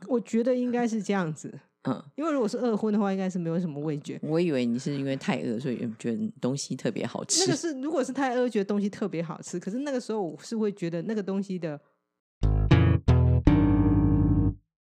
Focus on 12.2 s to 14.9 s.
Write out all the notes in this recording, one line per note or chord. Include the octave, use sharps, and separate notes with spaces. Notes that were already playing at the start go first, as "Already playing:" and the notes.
G#1
F2 A#2 C#3 E3
E2 B2
G#1 F#2 D#3 D4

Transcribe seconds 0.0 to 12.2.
我觉得应该是这样子，嗯，因为如果是饿荤的话，应该是没有什么味觉。我以为你是因为太饿，所以觉得东西特别好吃。那个是如果是太饿，觉得东西特别好吃，可是那个时候我是会觉得那个东西的